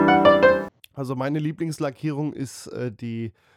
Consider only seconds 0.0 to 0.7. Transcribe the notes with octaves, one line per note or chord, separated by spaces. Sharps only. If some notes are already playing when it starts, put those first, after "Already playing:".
Already playing: E3 G3 D4
F#5
D5
C5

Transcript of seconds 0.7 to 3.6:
Also meine Lieblingslackierung ist äh, die